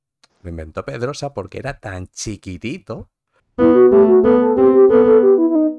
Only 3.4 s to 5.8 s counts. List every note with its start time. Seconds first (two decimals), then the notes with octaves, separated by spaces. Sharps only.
3.59 B3 E4
3.75 F#4
3.91 A3 G4
4.08 F#4
4.24 B3 A4
4.41 A4
4.56 C4 G4
4.74 G4
4.90 B3 A4
5.06 A4
5.23 G4
5.38 E4
5.50 E4
5.55 D#4